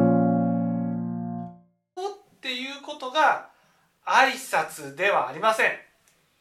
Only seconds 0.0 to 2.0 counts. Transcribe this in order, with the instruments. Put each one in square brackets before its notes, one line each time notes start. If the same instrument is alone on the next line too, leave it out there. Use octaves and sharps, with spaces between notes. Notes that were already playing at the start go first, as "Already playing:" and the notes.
Already playing: [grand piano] A#2 F3 C#4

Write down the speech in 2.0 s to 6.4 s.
うっていうことが挨拶ではありません。